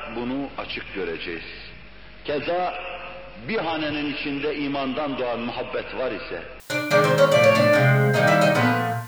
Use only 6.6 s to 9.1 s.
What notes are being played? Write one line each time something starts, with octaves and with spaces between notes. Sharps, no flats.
D4 D5
D#3 G#3 D4 D5
C4 C5
C#4 C#5
A2 F3 A3 D5
C#5
D4 D5
C3 F3 G#3
D#3 G3 A#3 D#4 D#5
E4 E5
D#4 D#5
A#2 F3 A3 B3 B4